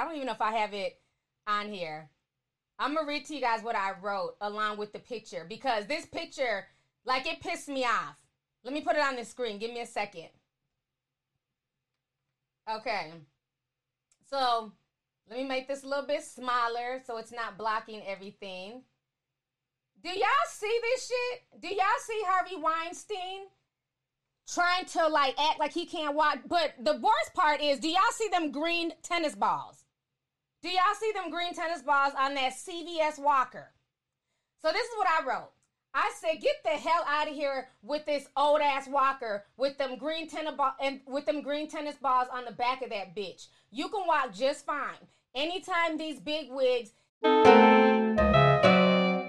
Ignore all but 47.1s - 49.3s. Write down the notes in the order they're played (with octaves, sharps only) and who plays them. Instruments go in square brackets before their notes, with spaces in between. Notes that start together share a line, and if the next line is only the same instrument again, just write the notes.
[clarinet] C4 [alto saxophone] D#4 [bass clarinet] A4
[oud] A3 F#4 A#4 [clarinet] B3 [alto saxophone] C4
[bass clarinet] C#2 [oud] F3 [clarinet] D#5
[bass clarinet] C#3 [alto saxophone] E5
[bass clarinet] F#3 [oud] C4 F#4 E5 [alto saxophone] D5